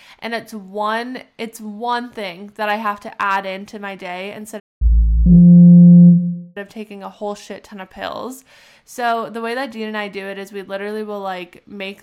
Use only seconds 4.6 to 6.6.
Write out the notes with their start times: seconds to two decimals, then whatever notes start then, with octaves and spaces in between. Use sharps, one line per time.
4.81 A1
5.26 F3